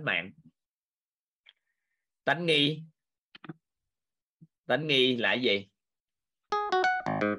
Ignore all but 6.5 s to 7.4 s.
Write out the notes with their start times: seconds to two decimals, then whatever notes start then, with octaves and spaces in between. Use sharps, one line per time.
6.52 G#4
6.72 F#4
6.84 F#5
7.06 G#1
7.21 G#2